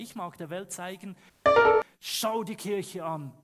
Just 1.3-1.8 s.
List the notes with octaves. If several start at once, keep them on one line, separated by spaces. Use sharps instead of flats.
D5
A#4
A4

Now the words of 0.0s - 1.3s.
Ich mag der Welt zeigen,